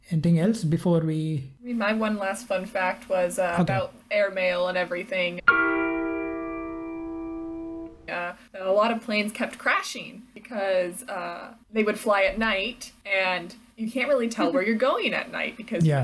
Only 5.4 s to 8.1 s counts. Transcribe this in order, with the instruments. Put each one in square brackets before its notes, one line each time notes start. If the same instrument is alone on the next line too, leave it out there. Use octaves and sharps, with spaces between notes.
[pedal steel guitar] E4 G4 A#4 C#6 F6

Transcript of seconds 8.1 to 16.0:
Uh, a lot of planes kept crashing because uh, they would fly at night, and you can't really tell where you're going at night because Yeah.